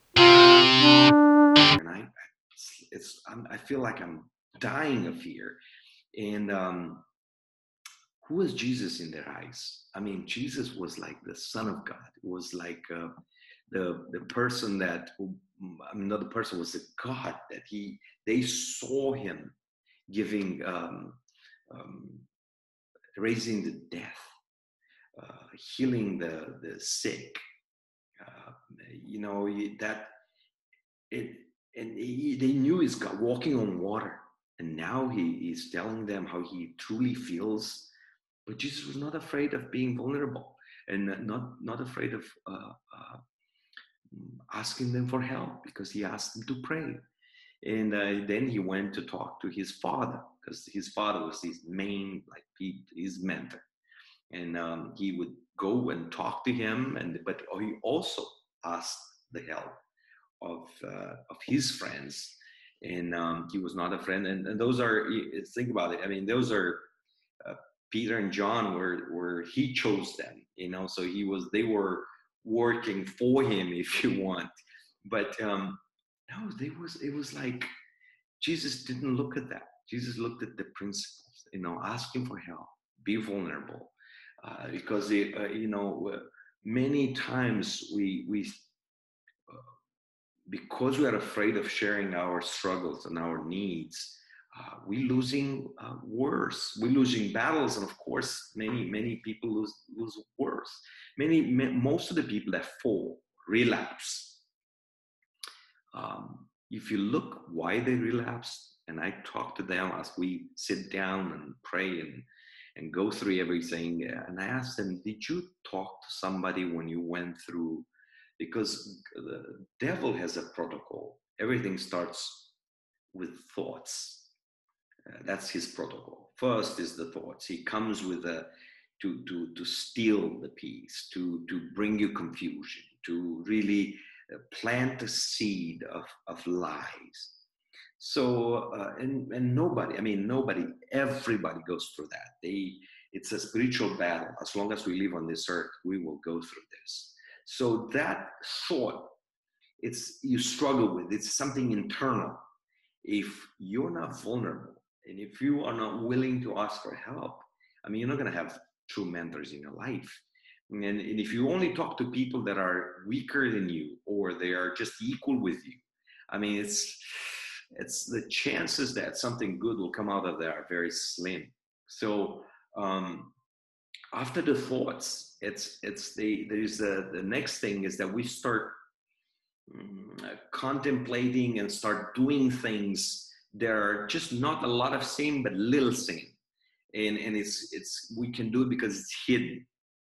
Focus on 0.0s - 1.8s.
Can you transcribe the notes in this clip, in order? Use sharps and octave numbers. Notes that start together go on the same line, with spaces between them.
C3 F4
D4
D3 G4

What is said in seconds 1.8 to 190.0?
And I, it's, I'm, i feel like I'm dying of fear. And um, who was Jesus in their eyes? I mean, Jesus was like the Son of God. It was like uh, the the person that another person was a God that he they saw him giving um, um, raising the death, uh, healing the the sick. Uh, you know that it and he, they knew he's walking on water, and now he is telling them how he truly feels. But Jesus was not afraid of being vulnerable and not not afraid of uh, uh asking them for help because he asked them to pray. And uh, then he went to talk to his father because his father was his main, like his mentor. And um, he would go and talk to him, and but he also asked the help of uh, of his friends, and um, he was not a friend. And, and, those are think about it. I mean, those are uh, Peter and John were were he chose them, you know. So he was they were working for him if you want but um no they was it was like jesus didn't look at that jesus looked at the principles you know asking for help be vulnerable uh, because it, uh, you know many times we we uh, because we are afraid of sharing our struggles and our needs uh, we're losing uh, worse. We're losing battles, and of course, many many people lose lose worse. Many most of the people that fall relapse. Um, if you look why they relapse, and I talk to them as we sit down and pray and and go through everything, and I ask them, did you talk to somebody when you went through? Because the devil has a protocol. Everything starts with thoughts uh, that's his protocol. First is the thoughts. He comes with a to to to steal the peace, to to bring you confusion, to really uh, plant a seed of of lies. So uh, and and nobody, I mean nobody, everybody goes through that. They it's a spiritual battle. As long as we live on this earth, we will go through this. So that thought, it's you struggle with. It's something internal. If you're not vulnerable and if you are not willing to ask for help, I mean, you're not going to have true mentors in your life. And, and if you only talk to people that are weaker than you or they are just equal with you, I mean, it's it's the chances that something good will come out of that are very slim. So um, after the thoughts, it's it's the there's the the next thing is that we start um, contemplating and start doing things there are just not a lot of sin but little sin and and it's it's we can do it because it's hidden.